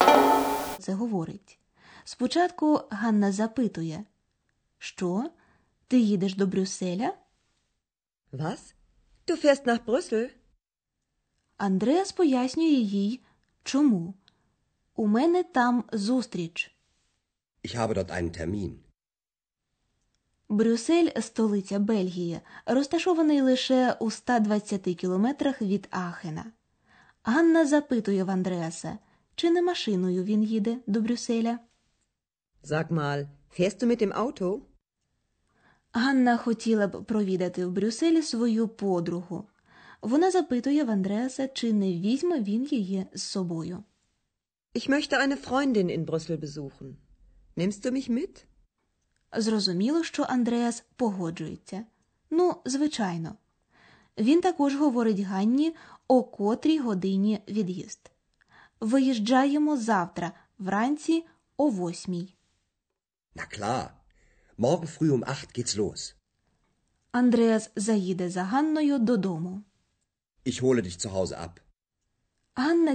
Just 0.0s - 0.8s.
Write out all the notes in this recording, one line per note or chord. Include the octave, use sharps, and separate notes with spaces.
F#3
D4
C#3